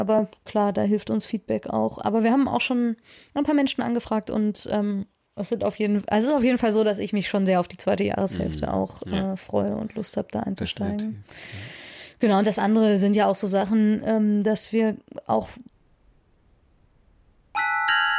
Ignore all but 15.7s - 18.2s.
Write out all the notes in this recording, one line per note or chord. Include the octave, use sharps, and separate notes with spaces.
G#5 A5 E6 F#6 B6
F6 G6 G#6 A#6 F7 F#7